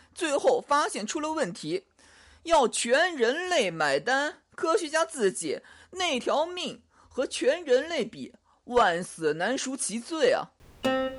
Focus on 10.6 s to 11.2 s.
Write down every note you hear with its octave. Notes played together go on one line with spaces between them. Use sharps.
C4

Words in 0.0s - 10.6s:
最后发现出了问题，要全人类买单。科学家自己那条命和全人类比，万死难赎其罪啊！